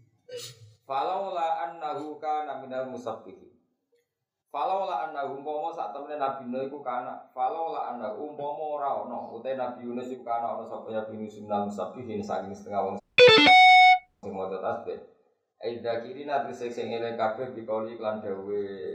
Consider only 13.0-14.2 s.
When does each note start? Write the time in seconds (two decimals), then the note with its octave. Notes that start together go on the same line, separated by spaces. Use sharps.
13.19 B4
13.29 A4
13.38 D4
13.47 F#5